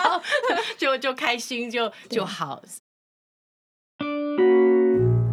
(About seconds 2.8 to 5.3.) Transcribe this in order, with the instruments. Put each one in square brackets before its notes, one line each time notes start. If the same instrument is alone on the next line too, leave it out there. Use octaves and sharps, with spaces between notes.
[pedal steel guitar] D4 D5
[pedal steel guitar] A#3 C#4 B5 [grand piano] F#4
[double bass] A#1